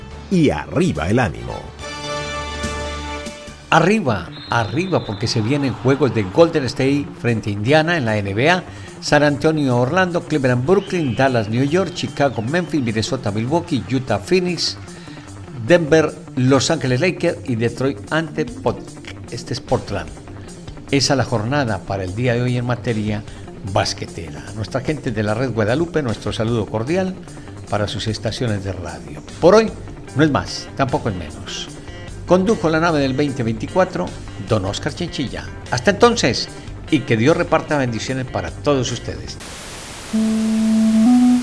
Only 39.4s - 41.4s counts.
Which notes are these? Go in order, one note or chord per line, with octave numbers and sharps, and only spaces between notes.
A3
A3
B3
B3